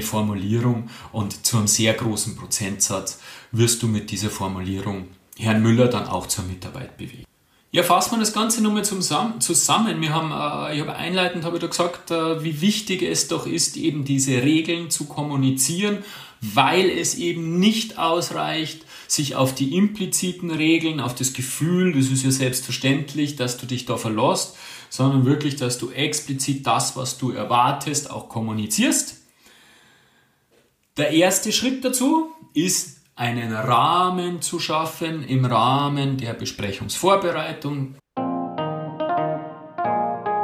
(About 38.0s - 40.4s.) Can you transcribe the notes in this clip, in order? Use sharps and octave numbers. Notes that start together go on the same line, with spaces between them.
A#2 F3 G#3 C4
D#3 D#4
D#4
F4
D#3 D#4
F4
A#2 F3 G#3 A#3 G#4
G#3 G#4